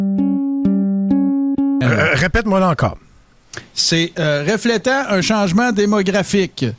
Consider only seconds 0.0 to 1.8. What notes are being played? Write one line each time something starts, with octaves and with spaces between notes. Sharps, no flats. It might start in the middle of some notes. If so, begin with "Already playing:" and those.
Already playing: G3
C#4
G3
C#4
C#4